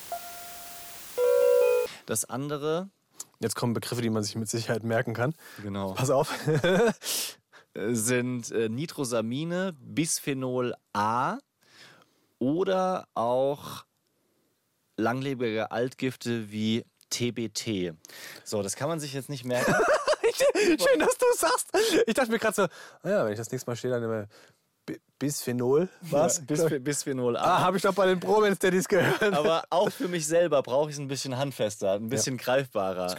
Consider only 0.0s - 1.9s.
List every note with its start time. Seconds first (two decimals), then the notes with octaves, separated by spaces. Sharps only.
0.12 F5
1.18 B4
1.24 C#5
1.42 B4
1.61 A4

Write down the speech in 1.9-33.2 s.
das andere Jetzt kommen Begriffe, die man sich mit Sicherheit merken kann. Genau. Pass auf. sind äh, Nitrosamine, Bisphenol A oder auch langlebige Altgifte wie TBT. So, das kann man sich jetzt nicht merken. Schön, dass du es sagst. Ich dachte mir gerade so, naja, wenn ich das nächste Mal stehe, dann immer Bisphenol. Was? Ja, Bisph Bisphenol A. ah, habe ich doch bei den Bromance Daddies gehört. Aber auch für mich selber brauche ich es ein bisschen handfester, ein bisschen greifbarer.